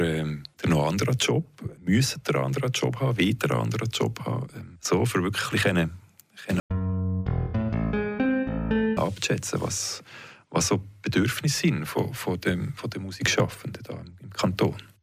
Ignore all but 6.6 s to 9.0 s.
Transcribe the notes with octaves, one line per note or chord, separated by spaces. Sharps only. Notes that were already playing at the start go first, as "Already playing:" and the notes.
F#2
E1
A2
A1
G#3
C4
A1
A3